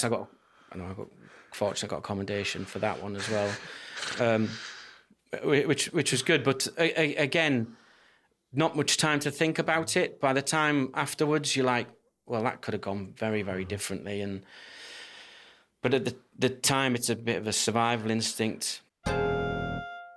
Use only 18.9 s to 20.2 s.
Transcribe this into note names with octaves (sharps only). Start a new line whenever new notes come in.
E1 F#2 C3 G#4 C5 F5 A5